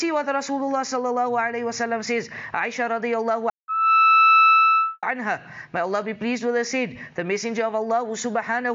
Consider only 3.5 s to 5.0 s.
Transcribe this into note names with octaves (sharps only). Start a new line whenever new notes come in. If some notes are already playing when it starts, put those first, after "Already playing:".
E6